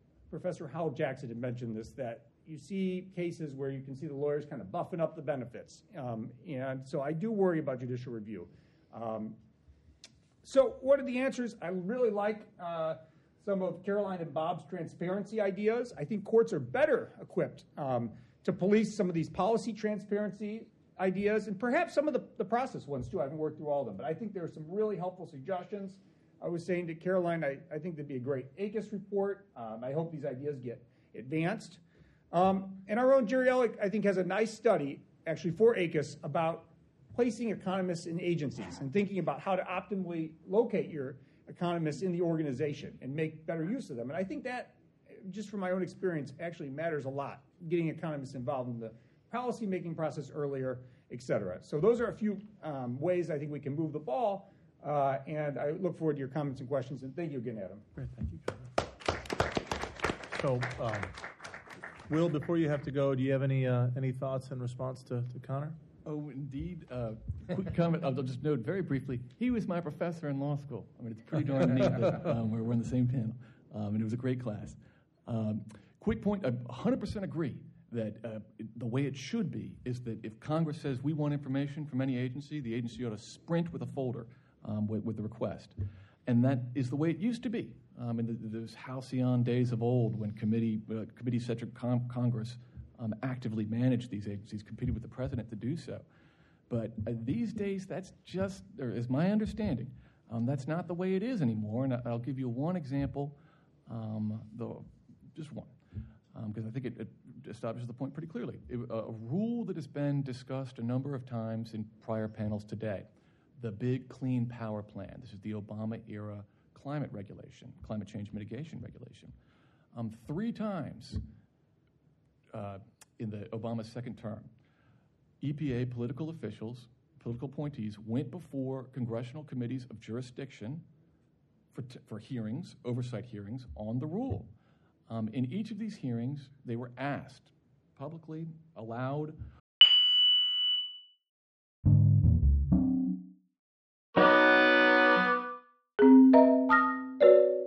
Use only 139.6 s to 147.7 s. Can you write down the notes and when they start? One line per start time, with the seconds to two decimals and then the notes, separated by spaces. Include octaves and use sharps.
139.81 F#7
141.86 G#2 D3
142.23 E2 A#2
142.42 C#2
142.72 F#3 C4 D4
144.17 F#3 B3 D#4 B4 D6
145.99 C4 G#4
146.33 B4 D#5 E5 A#5
146.69 A5 D#6 F6 A#6
147.21 F#4 B4 C#5 D5